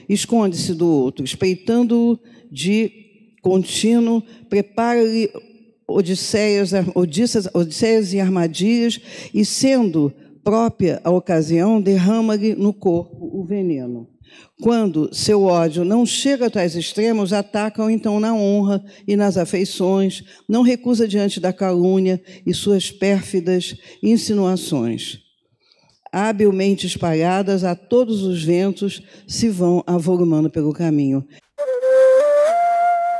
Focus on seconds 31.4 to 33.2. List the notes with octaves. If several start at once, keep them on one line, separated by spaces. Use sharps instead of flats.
D5
C5
B4
C5
D5
F5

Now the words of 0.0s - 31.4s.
Esconde-se do outro, espreitando-o de contínuo, prepara-lhe odisseias, odisseias, odisseias e armadilhas, e sendo própria a ocasião, derrama-lhe no corpo o veneno. Quando seu ódio não chega a tais extremos, atacam então na honra e nas afeições, não recusa diante da calúnia e suas pérfidas insinuações habilmente espalhadas a todos os ventos, se vão avolumando pelo caminho.